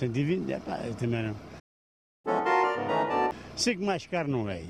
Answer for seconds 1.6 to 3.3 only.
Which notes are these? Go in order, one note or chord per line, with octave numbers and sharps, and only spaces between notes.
E3 F3 G#3 B3 C#4 A4
F4 F#4 A#4 A5 C6
D5 F6
G#2 C#3 B3
D#3 E3 A3 C#4 B4 A#5
D2 B2 D3 D5 A5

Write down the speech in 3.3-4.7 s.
Sei que mais caro não é.